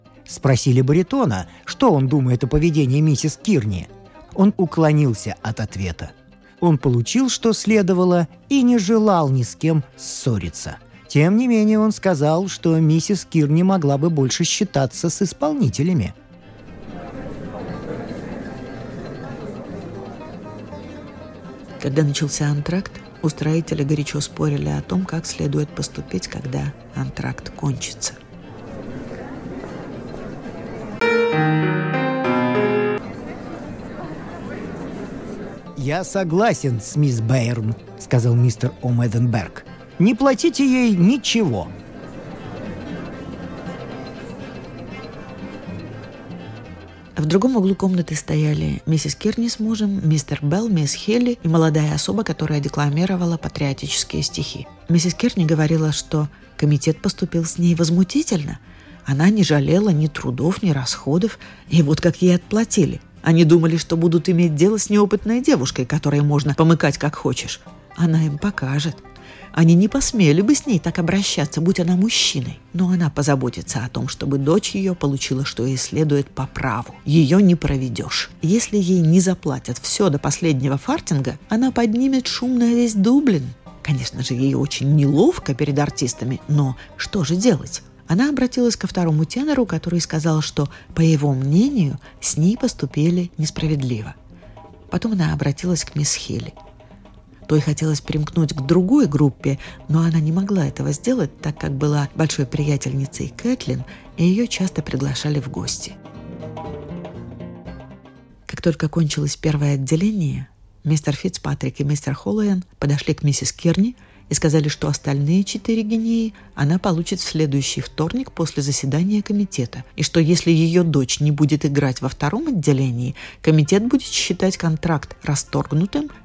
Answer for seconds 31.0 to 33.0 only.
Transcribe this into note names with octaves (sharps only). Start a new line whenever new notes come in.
A3 A#4
D#3
F#3
C4
B2
G#3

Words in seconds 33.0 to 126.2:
«Я согласен с мисс Бэйрн»,— сказал мистер О'Мэденберг. «Не платите ей ничего. В другом углу комнаты стояли миссис Кирни с мужем, мистер Белл, мисс Хелли и молодая особа, которая декламировала патриотические стихи. Миссис Кирни говорила, что комитет поступил с ней возмутительно. Она не жалела ни трудов, ни расходов, и вот как ей отплатили. Они думали, что будут иметь дело с неопытной девушкой, которой можно помыкать как хочешь. Она им покажет– они не посмели бы с ней так обращаться, будь она мужчиной. Но она позаботится о том, чтобы дочь ее получила, что ей следует по праву. Ее не проведешь. Если ей не заплатят все до последнего фартинга, она поднимет шум на весь Дублин. Конечно же, ей очень неловко перед артистами, но что же делать? Она обратилась ко второму тенору, который сказал, что, по его мнению, с ней поступили несправедливо. Потом она обратилась к мисс Хелли. Той хотелось примкнуть к другой группе, но она не могла этого сделать, так как была большой приятельницей Кэтлин, и ее часто приглашали в гости. Как только кончилось первое отделение, мистер Фицпатрик и мистер Холлоуэн подошли к миссис Кирни и сказали, что остальные четыре гинеи она получит в следующий вторник после заседания комитета, и что если ее дочь не будет играть во втором отделении, комитет будет считать контракт расторгнутым